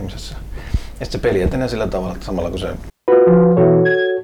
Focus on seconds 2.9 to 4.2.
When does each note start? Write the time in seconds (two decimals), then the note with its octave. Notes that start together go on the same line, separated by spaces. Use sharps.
3.08 F4 F#4 B4
3.27 F3
3.57 B2 E3 F#4 A4 C#5
3.85 G#6